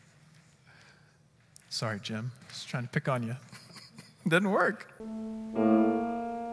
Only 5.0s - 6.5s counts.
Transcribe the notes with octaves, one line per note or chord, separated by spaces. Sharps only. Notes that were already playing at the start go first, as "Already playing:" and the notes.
Already playing: A3
A2 A#3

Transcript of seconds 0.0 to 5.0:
Sorry, Jim. Just trying to pick on you. Didn't work.